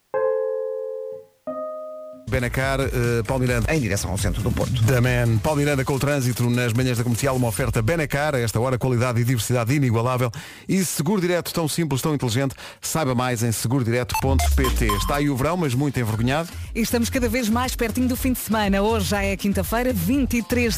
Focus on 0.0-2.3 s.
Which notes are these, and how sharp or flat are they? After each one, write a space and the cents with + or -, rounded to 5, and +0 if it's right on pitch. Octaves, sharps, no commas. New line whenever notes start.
A4 +0 C5 +0 G#5 +15
C4 +0 D#5 +0